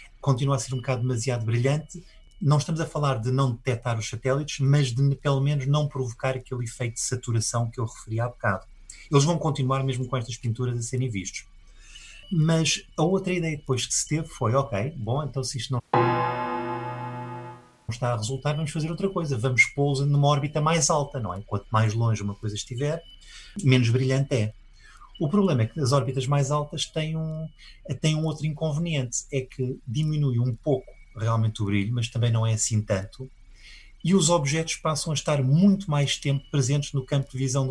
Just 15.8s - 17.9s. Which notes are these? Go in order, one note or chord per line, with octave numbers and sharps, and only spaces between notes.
A1 B2 F3 G#5 C6 B6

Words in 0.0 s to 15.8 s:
continua a ser um bocado demasiado brilhante. Não estamos a falar de não detectar os satélites, mas de pelo menos não provocar aquele efeito de saturação que eu referi há bocado. Eles vão continuar mesmo com estas pinturas a serem vistos. Mas a outra ideia depois que se teve foi, ok, bom, então se isto não